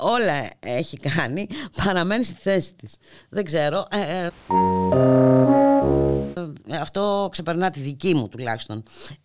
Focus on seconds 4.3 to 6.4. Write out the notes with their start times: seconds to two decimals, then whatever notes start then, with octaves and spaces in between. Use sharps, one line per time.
4.51 F#2 A#5
4.92 C3 D#5
5.46 C#4
5.82 C#2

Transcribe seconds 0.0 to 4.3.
όλα έχει κάνει παραμένει στη θέση της δεν ξέρω